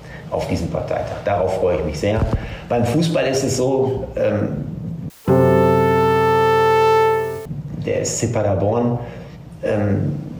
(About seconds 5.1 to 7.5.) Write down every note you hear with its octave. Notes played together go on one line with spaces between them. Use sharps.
F#2 C3 A4 C5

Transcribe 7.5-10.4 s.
der SC Paderborn ähm,